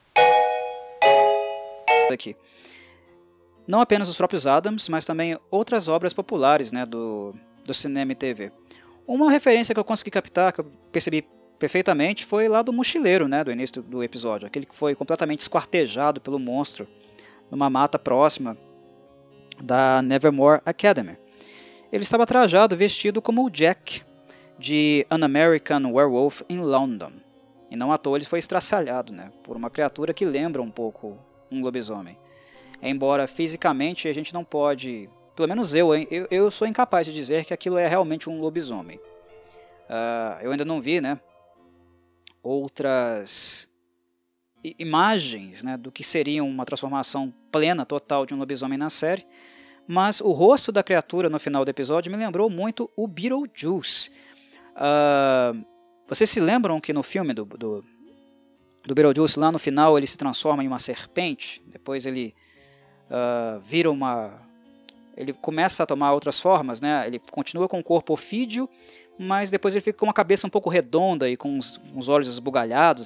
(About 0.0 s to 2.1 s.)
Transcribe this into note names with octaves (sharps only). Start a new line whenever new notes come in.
B4 D#5 F#5 G#5
G#4 C#5 E5 G#5
A#4 D#5 F#5 A5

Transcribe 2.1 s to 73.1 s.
aqui. Não apenas os próprios Adams, mas também outras obras populares né, do, do cinema e TV. Uma referência que eu consegui captar, que eu percebi perfeitamente, foi lá do mochileiro, né, do início do episódio, aquele que foi completamente esquartejado pelo monstro numa mata próxima da Nevermore Academy. Ele estava trajado, vestido como o Jack de An American Werewolf in London. E não à toa ele foi estraçalhado né, por uma criatura que lembra um pouco um lobisomem. Embora fisicamente a gente não pode, pelo menos eu, eu, eu sou incapaz de dizer que aquilo é realmente um lobisomem. Uh, eu ainda não vi né, outras imagens né, do que seria uma transformação plena, total de um lobisomem na série, mas o rosto da criatura no final do episódio me lembrou muito o Beetlejuice. Uh, vocês se lembram que no filme do, do, do Beetlejuice, lá no final, ele se transforma em uma serpente, depois ele uh, vira uma. Ele começa a tomar outras formas, né? Ele continua com o corpo ofídio, mas depois ele fica com uma cabeça um pouco redonda e com os, uns olhos esbugalhados,